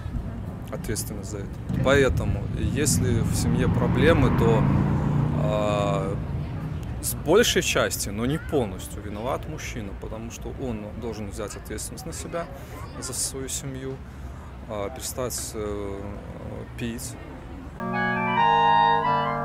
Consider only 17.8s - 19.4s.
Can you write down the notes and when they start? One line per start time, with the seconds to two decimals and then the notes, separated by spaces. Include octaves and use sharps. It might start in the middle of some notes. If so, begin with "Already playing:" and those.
Already playing: B2 F#3 A#3
17.92 F#5 G#5
18.14 G5 A5
18.27 B5
18.36 F#2 D#3 G#3 G#5 A#5
19.02 F#2 D3 G3 A#3 A5 B5
19.24 C6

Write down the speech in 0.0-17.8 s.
ответственность за это. Поэтому, если в семье проблемы, то э, с большей части, но не полностью виноват мужчина, потому что он должен взять ответственность на себя за свою семью, э, перестать э, пить,